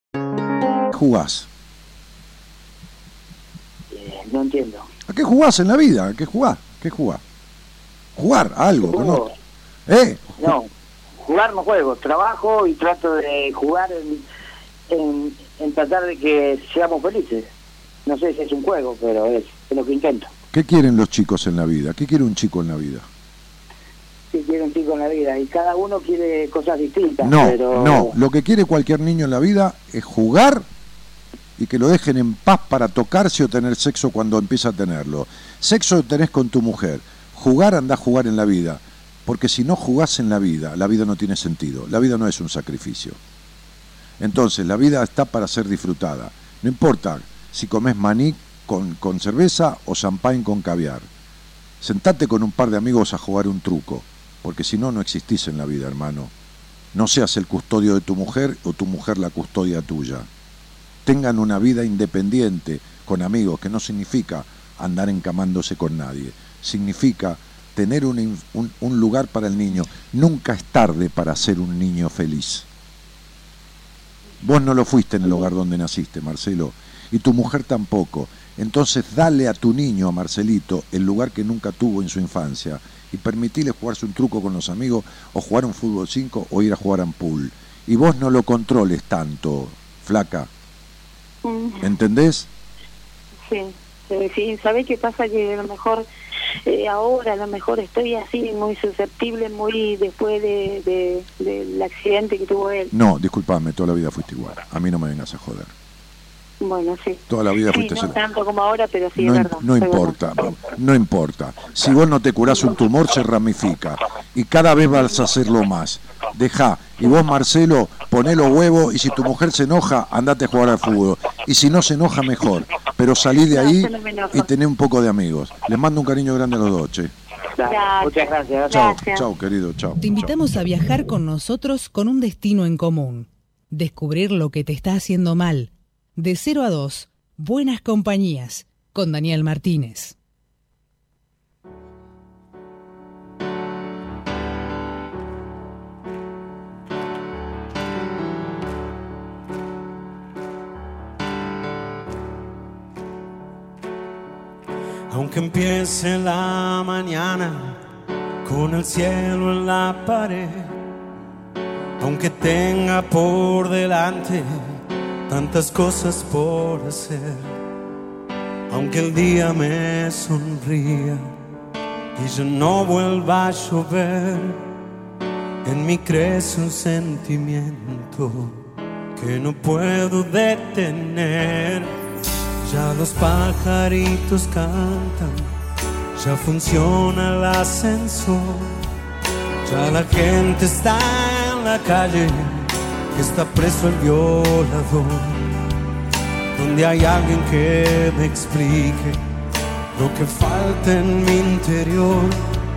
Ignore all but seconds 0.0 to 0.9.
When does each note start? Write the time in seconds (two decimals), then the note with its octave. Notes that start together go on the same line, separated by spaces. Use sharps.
0.14 C#3 C#5
0.32 G#3
0.38 A#4
0.49 C#4
0.61 G#3 C4